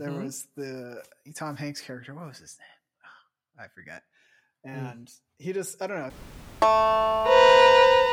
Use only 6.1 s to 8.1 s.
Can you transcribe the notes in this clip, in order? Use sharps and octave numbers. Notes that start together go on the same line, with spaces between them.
A3
B4 C5 A#5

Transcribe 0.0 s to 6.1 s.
there was the Tom Hanks character. What was his name? I forget. And he just I don't know.